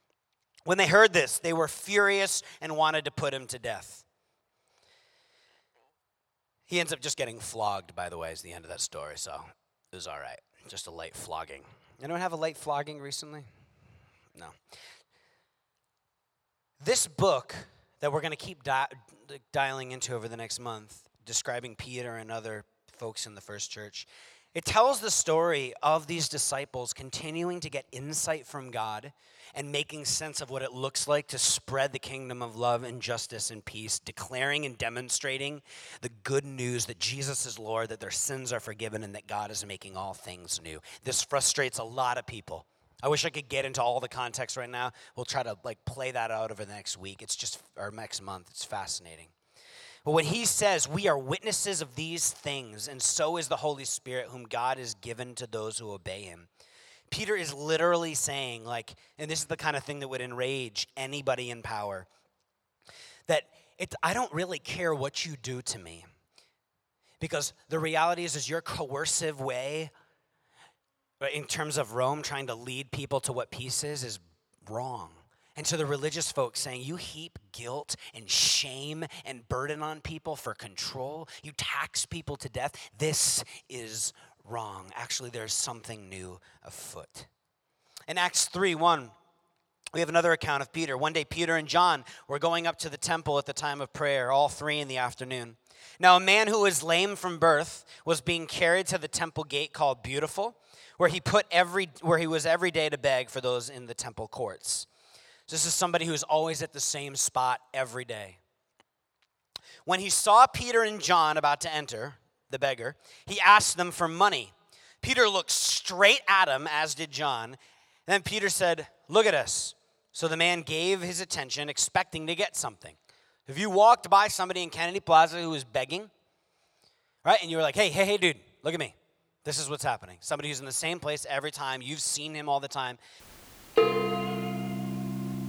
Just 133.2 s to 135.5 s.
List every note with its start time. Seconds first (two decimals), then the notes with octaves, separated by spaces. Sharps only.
133.78 C2 F4 A4